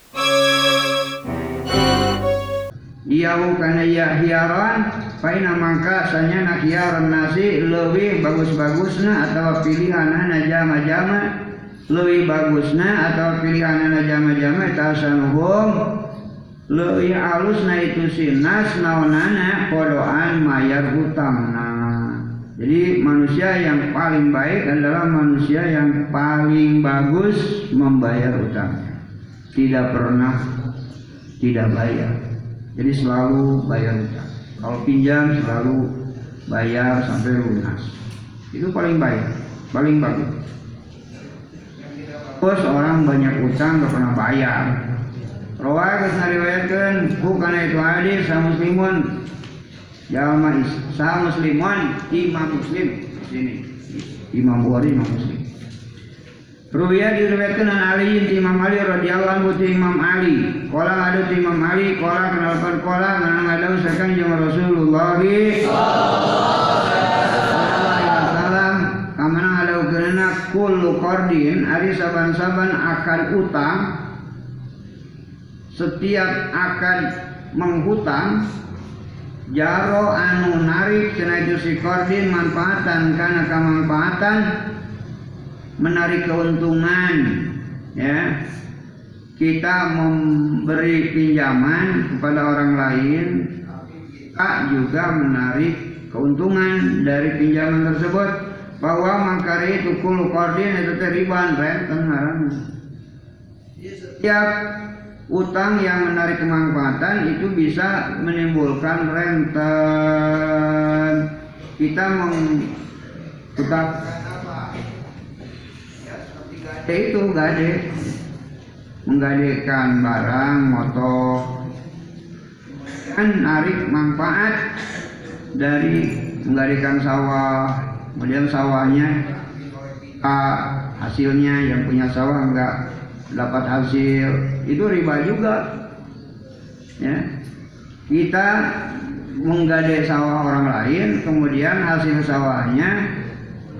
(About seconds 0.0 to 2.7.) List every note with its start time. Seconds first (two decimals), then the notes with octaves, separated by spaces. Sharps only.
0.15 C#3 C#5 D6 E6 G#6
1.25 E2 C3
1.68 G1 G2 G3 C4 F#4 F#6
2.22 C#5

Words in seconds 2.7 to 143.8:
Iyahu kana ya hiaran Paina mangka sanya nak hiaran nasi lebih bagus-bagusna atau pilihan jama-jama lebih bagusna atau pilihan jama-jama tasanuhum lebih alusna itu sinas naonana podoan mayar hutangna jadi manusia yang paling baik adalah manusia yang paling bagus membayar hutangnya. Tidak pernah tidak bayar jadi selalu bayar utang. Kalau pinjam selalu bayar sampai lunas. Itu paling baik, paling bagus. Terus orang banyak utang gak pernah bayar. Rawai geus ngariwayatkeun bukan itu hadis sa muslimun. Jalma sa muslimun imam muslim sini. Imam Bukhari imam muslim. Ruya diriwayatkan an Ali ti Imam Ali radhiyallahu anhu ti Imam Ali. Kala ada ti Imam Ali, kala kenalkan kala nganang ada usahakan jeung Rasulullah. Sallam kamana kullu qardin ari saban-saban akan utang. Setiap akan menghutang jaro anu narik cenah si qardin manfaatan kana kamanfaatan menarik keuntungan ya. Kita memberi pinjaman kepada orang lain kita juga menarik keuntungan dari pinjaman tersebut. Bahwa mangkari itu kulu kordin itu teriban renten haram. Setiap utang yang menarik kemanfaatan itu bisa menimbulkan renten kita meng itu gade. Menggadekan barang motor. Kan narik manfaat dari menggadekan sawah. Kemudian sawahnya ah, hasilnya yang punya sawah enggak dapat hasil. Itu riba juga. Ya. Kita menggade sawah orang lain kemudian hasil sawahnya